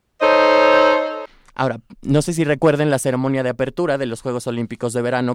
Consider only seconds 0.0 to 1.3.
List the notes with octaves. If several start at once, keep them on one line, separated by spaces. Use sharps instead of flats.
D#4 A4 C5 C#5 D#5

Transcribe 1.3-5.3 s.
Ahora, no sé si recuerden la ceremonia de apertura de los Juegos Olímpicos de Verano